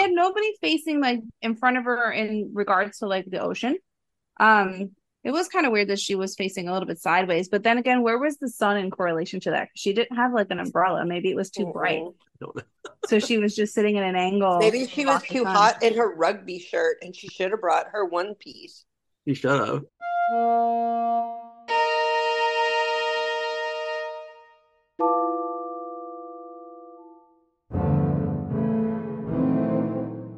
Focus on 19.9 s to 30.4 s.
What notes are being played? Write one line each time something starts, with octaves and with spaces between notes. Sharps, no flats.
F5
A#3
A#4 D#5
E4 F4 B4 F5 A5 D6
E2 G2 D3 F3 A3
C#3 E3 A3
A#2 D#3 E3 F#3 A3 C4